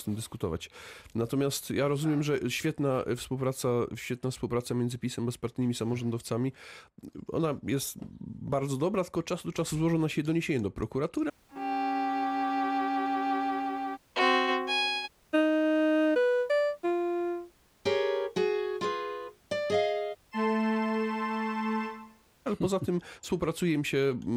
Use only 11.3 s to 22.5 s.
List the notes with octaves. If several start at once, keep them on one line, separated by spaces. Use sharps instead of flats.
C#4 G4
C4 F#4
G#5
D#4
B4
D5
F4
G4 G#4 A#4 B4 C#5
F#4 G#4
F4 G#4 B4
D5
G#4 D#5 F5
A3 A5 C6 E7